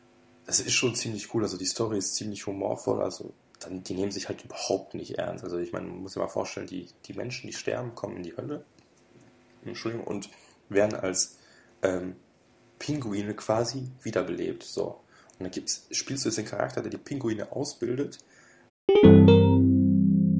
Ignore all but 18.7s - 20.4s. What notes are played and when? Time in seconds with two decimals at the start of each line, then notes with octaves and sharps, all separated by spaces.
18.89 G4
18.95 G#4
19.03 G2 E3 G3 C4 A4
19.28 A#4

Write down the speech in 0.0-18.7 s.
das ist schon ziemlich cool. Also die Story ist ziemlich humorvoll. Also dann, die nehmen sich halt überhaupt nicht ernst. Also ich meine, man muss sich mal vorstellen, die, die Menschen, die sterben, kommen in die Hölle. Entschuldigung, und werden als ähm, Pinguine quasi wiederbelebt. So. Und dann gibt's, spielst du jetzt den Charakter, der die Pinguine ausbildet,